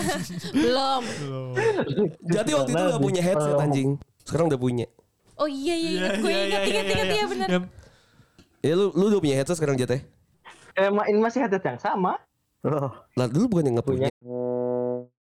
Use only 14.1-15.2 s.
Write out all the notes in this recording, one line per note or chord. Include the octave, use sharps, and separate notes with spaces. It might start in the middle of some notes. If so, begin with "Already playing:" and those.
B2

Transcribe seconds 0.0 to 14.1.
Belum. Jati waktu itu gak punya headset anjing. Sekarang udah punya. Oh iya iya, iya. gue ingat ingat ingat iya benar. Yang Ya lu lu udah punya headset sekarang Jat ya? Eh, ma- ini masih headset yang sama. Loh, Lah dulu bukan yang gak punya.